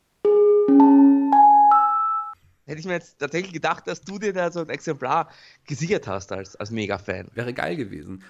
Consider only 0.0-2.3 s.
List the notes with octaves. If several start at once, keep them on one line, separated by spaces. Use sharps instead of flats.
G#4
C#4
A5
G#5
E6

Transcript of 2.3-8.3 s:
Hätte ich mir jetzt tatsächlich gedacht, dass du dir da so ein Exemplar gesichert hast als, als Mega-Fan. Wäre geil gewesen.